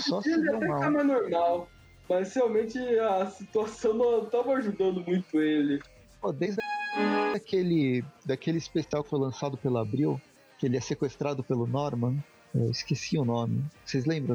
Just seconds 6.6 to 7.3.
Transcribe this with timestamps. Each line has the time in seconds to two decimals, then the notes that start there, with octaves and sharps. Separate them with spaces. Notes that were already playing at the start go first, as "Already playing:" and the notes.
Already playing: G#5
6.93 G#3 B3 D4